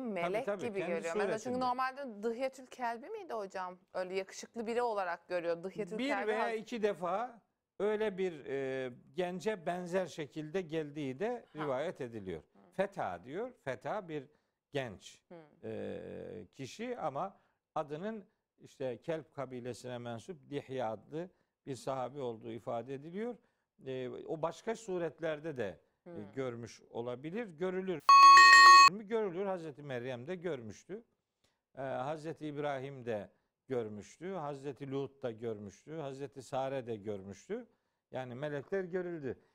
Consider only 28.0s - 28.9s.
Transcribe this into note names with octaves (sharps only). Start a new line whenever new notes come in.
C#6
C#6
A#6
A#6
C#6